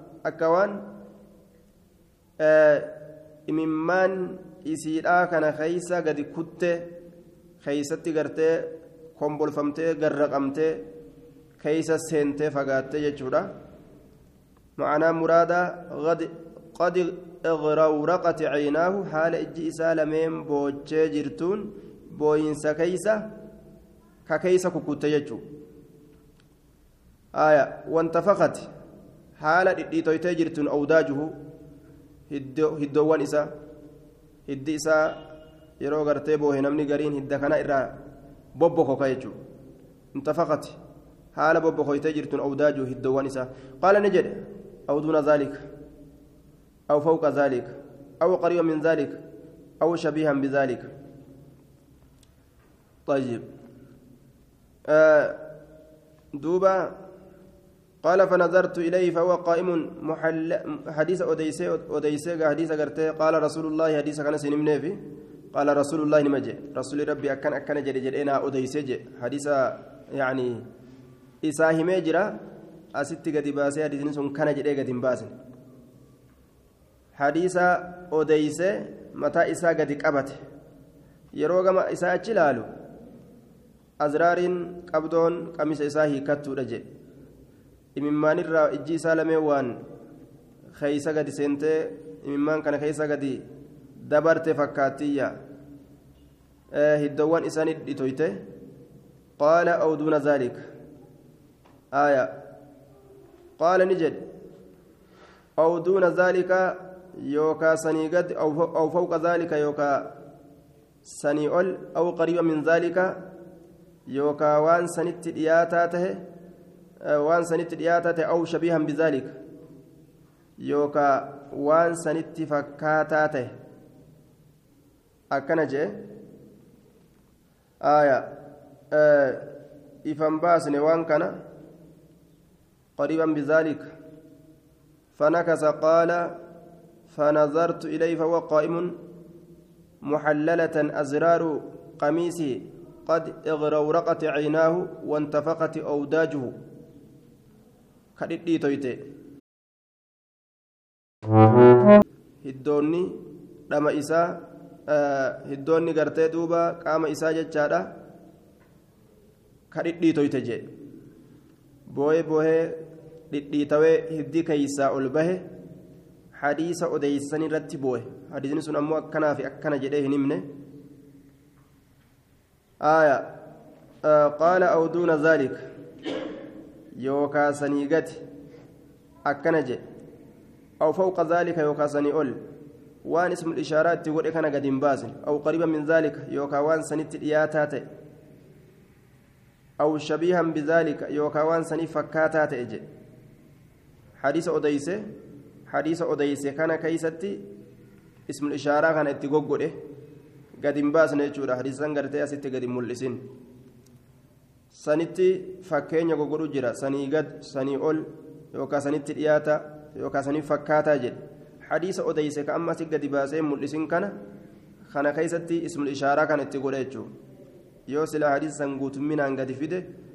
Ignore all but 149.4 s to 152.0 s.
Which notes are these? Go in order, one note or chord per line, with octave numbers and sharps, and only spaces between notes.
A2
B2
G#3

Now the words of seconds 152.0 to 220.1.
هدوني لما إسا هدوني غرتي دوبا قام إسا جتشارا كددي تويته جي بوي بوي dhidhiitawee hiddi keeysaa ol bahe hadiisa odeeysan irratti bu'e hadiisni sun ammoo akkanaa fi akkana jedhee hin himne آية آه قال أو دون ذلك يوكا سنيقت أكنج أو فوق ذلك يوكا سنيئل وان اسم الإشارات تقول كان قد باس أو قريبا من ذلك يوكا وان سنت إياتات أو شبيها بذلك يوكا وان سني فكاتات إجي حديث أديسه حديث أديسه كان كيستي اسم الإشارة كان اتقوقه قد باس نيجورا حديثا قرتي أستي قد ملسين sanitti fakkeenya goggodhu jira. Sanii gad sanii ol yookaan sanitti dhiyaata yookaan sanii fakkaataa jedhe. Hadiisa odeyse ka ammas gadi baasee mul'isin kana kana keessatti ismul ishaaraa kan itti godha jechuudha yoo silaa hadiisa san guutumminaan gadi fide